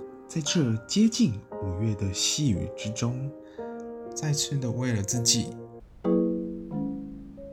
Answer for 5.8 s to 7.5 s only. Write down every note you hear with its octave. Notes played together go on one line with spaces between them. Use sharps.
F#3 A#3 E4 G#4 B4
D#3 G#3 C#4
C#5